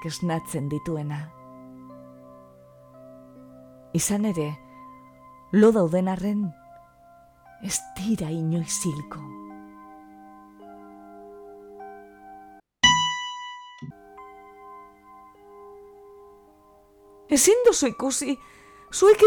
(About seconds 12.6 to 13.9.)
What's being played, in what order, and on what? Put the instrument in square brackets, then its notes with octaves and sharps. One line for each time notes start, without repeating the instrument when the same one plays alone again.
[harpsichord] B5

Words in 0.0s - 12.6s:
esnatzen dituena. Izan ere, lo dauden arren, ez dira inoizilko.